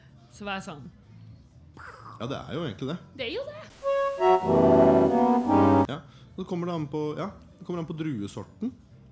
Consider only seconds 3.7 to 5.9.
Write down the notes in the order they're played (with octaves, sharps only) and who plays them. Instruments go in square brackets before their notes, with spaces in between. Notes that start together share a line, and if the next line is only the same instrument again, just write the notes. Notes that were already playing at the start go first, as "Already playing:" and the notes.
[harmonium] C#5
F#3 F#4 E5 A#5
F#2 B2 E3 G3 A3
A#3 B3
G2 G3 G#3 C#4 D#4 G4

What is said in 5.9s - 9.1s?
Ja. Så kommer det an på, ja, det kommer an på druesorten.